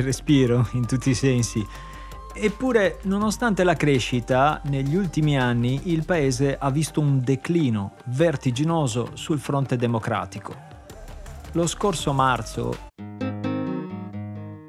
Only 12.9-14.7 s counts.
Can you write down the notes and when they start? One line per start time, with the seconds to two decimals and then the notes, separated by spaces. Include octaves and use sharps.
12.98 G#2
13.21 G#2 C4
13.44 D#3 C4
13.67 F#3
13.90 G#2
14.13 G#2
14.35 D#3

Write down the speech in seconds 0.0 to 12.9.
respiro in tutti i sensi. Eppure, nonostante la crescita, negli ultimi anni il paese ha visto un declino vertiginoso sul fronte democratico. Lo scorso marzo